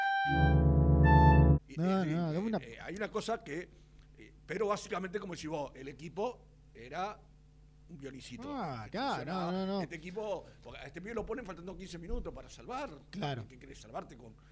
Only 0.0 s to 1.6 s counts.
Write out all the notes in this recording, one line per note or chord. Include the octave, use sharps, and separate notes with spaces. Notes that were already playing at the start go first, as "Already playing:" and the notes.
Already playing: G5
D2 C#3 E3
A5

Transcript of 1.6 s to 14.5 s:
Y- No, y- no, y- es una- eh, hay una cosa que. eh, pero básicamente, como si vos, el equipo era un violincito. Ah, claro, no, no, no. Este equipo, porque a este pibe lo ponen faltando 15 minutos para salvar. Claro. ¿Qué querés salvarte con